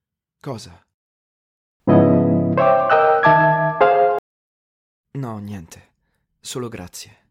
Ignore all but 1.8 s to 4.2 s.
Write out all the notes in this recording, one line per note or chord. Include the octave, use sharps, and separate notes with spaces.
G#2 C#3 F3 B3 E4 D#5
C5 C#5 E5 G5 D6
A#4 D#5 G5 E6 F#6
D#3 E5 A5 D6 G#6
G#4 C5 F5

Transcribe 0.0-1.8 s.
Cosa?